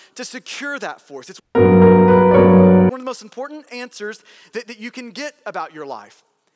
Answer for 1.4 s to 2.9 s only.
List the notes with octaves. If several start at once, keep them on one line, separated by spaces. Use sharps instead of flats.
G2 F#3 B3 A#4
A#4
B4
D5
G2 F#3 B3 A#4 C#5